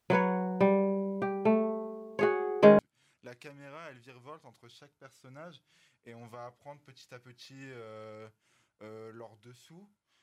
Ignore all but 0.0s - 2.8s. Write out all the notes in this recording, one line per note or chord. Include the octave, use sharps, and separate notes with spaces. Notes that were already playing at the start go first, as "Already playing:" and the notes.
F#3 F#4 B4 C#5
G3
G4
A3
F#4 G#4 C#5
D#3 G#3 C#4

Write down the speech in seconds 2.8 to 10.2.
la caméra elle virevolte entre chaque personnage et on va apprendre petit à petit euh, euh, leur dessous.